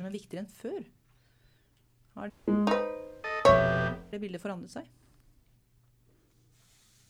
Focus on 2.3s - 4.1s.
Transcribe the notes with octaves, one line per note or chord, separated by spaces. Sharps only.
G#3
D#4 B4 C5
A4 D#5
F1 B2 G4 C#5 E5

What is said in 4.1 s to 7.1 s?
det bildet forandret seg?